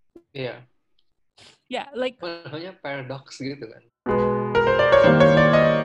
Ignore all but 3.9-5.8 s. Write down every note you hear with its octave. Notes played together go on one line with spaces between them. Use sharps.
B2 G#3 B3
A#4
C5
D5
C#5
D#3 G3 A#3 C5
C#5
D5
D#5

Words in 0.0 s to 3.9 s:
yeah Yeah, like namanya paradox gitu kan.